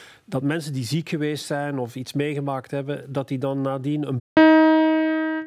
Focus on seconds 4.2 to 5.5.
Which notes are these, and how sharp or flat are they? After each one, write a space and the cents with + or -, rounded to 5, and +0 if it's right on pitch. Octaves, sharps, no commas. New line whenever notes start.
D#4 +25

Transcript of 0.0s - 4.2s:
dat mensen die ziek geweest zijn of iets meegemaakt hebben, dat die dan nadien een